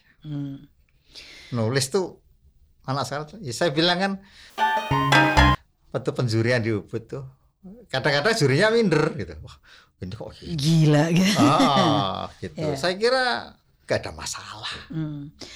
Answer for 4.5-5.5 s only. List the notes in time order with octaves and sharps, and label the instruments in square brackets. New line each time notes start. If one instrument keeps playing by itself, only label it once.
[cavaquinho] G4 F#5 A5
D#5
[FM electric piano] C#3 [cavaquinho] A#5 C6
[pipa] G3 D#4 [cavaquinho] G#5
[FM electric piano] C2 [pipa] D4 G#5 [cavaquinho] A#4 C6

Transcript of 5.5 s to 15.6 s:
waktu penjurian di Ubud tuh kadang-kadang jurinya minder gitu. Wah, ini kok gitu. Gila gitu. Ah, gitu. Iya. Saya kira gak ada masalah. Hmm.